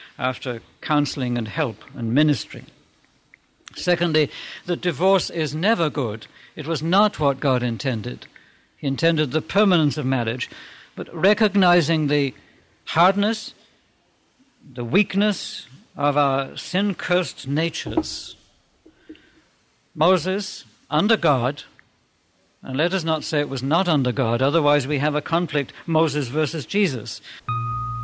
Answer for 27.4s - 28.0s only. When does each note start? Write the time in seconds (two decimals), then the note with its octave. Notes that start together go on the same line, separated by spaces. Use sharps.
27.48 A#2 D#6
27.71 A#1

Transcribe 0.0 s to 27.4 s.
after counseling and help and ministry. Secondly, that divorce is never good. It was not what God intended. He intended the permanence of marriage, but recognizing the hardness, the weakness of our sin cursed natures. Moses, under God, and let us not say it was not under God, otherwise, we have a conflict Moses versus Jesus,